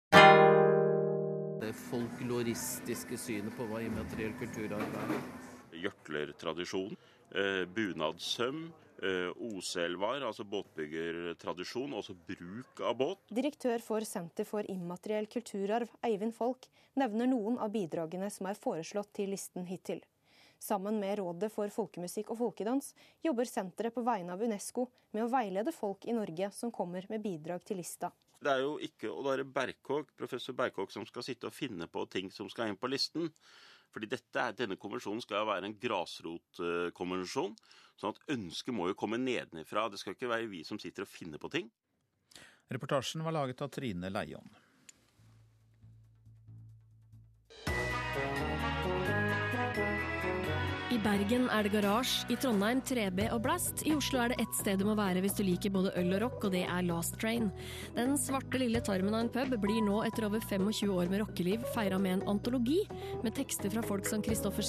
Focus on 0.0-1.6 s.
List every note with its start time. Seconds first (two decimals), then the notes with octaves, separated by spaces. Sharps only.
0.13 D#3 G3 G#3 F4 G#4